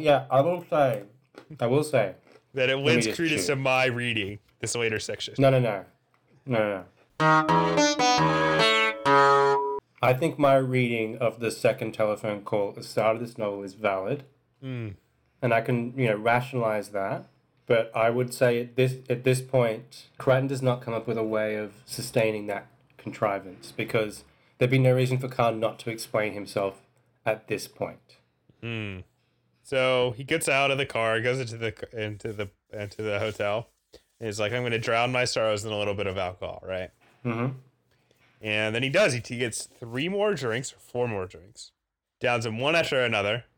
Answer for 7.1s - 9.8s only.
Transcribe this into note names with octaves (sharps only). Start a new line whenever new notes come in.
D#3
E2
D4
B3
D#2
A3
C#3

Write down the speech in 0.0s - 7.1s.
Yeah, I will say. I will say. That it lends credence to my reading this later section. No, no, no, no, no. no.